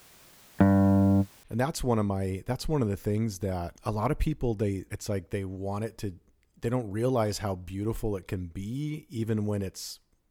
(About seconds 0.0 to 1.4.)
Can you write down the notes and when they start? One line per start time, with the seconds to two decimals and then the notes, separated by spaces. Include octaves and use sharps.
0.60 G2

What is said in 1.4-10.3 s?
and that's one of my. That's one of the things that a lot of people they. It's like they want it to. They don't realize how beautiful it can be, even when it's